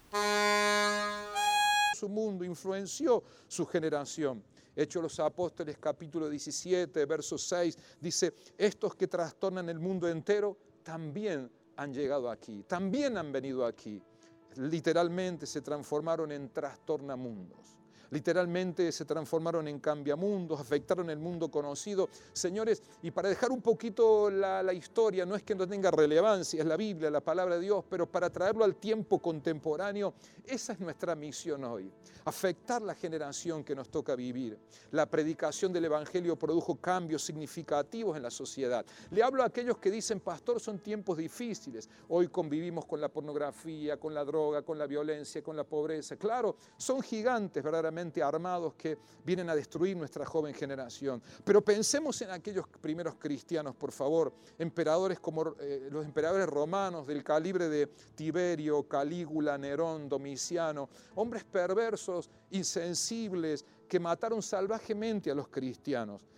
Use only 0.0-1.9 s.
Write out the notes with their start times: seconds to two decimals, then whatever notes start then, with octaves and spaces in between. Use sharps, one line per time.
0.15 G#3
1.35 G#5